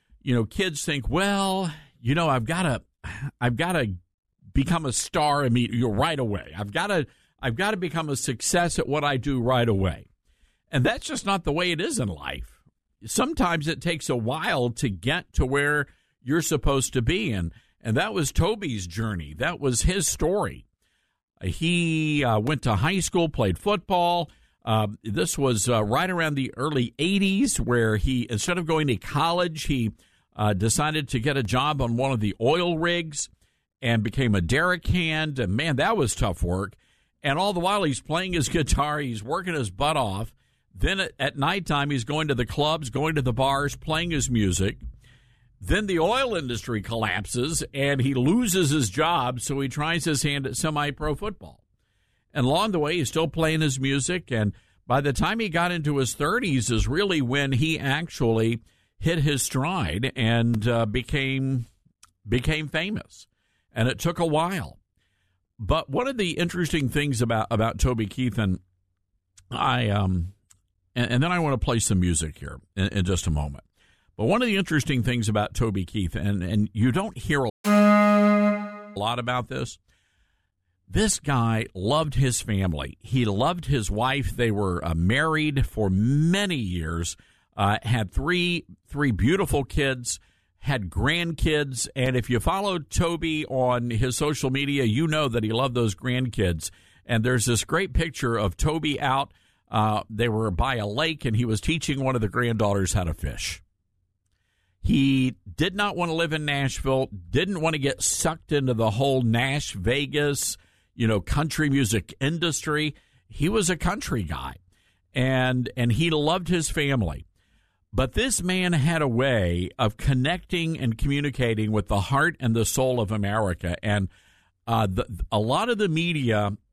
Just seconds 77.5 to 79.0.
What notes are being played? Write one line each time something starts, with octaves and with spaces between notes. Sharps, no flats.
G#3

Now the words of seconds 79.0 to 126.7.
lot about this, this guy loved his family. He loved his wife. They were uh, married for many years. Uh, had three three beautiful kids, had grandkids, and if you follow Toby on his social media, you know that he loved those grandkids. And there's this great picture of Toby out. Uh, they were by a lake, and he was teaching one of the granddaughters how to fish. He did not want to live in Nashville, didn't want to get sucked into the whole Nash Vegas, you know, country music industry. He was a country guy and and he loved his family. But this man had a way of connecting and communicating with the heart and the soul of America. And uh, the, a lot of the media